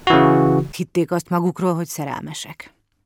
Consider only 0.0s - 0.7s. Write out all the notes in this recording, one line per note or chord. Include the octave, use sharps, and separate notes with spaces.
C#3 E3 F#4